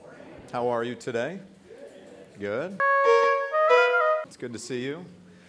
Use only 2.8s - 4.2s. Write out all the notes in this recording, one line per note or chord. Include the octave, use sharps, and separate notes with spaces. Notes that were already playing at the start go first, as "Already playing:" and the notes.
Already playing: C#5
A#4
D#5
B4 E5
F5
F5
D#5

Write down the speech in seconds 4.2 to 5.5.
It's good to see you.